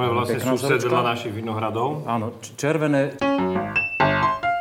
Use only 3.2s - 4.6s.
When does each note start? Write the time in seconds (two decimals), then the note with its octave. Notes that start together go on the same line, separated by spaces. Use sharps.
3.21 C#4
3.38 F#2
3.55 G#1
3.76 E7
4.00 G1
4.23 C6
4.43 F5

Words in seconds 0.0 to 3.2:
je vlastne sused vedľa našich vinohradov. Áno, červené,